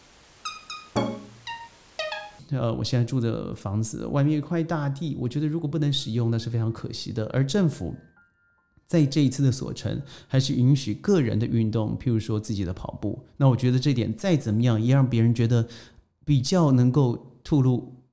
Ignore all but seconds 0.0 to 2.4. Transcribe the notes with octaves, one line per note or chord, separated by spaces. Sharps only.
D#6
D#6
A#2 G#3 C#4 C#6
A#5
D#5
G#5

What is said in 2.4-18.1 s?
呃，我现在住的房子外面一块大地，我觉得如果不能使用，那是非常可惜的。而政府在这一次的所成，还是允许个人的运动，譬如说自己的跑步。那我觉得这点再怎么样，也让别人觉得比较能够吐露